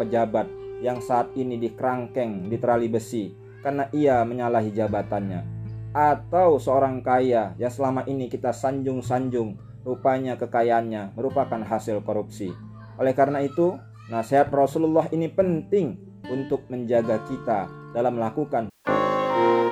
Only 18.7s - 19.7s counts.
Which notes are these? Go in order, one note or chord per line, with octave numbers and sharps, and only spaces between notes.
G#1 C4 D4 C#5
A#2 A#4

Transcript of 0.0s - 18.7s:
pejabat yang saat ini dikerangkeng di terali besi karena ia menyalahi jabatannya? Atau seorang kaya yang selama ini kita sanjung-sanjung rupanya kekayaannya merupakan hasil korupsi. Oleh karena itu, nasihat Rasulullah ini penting untuk menjaga kita dalam melakukan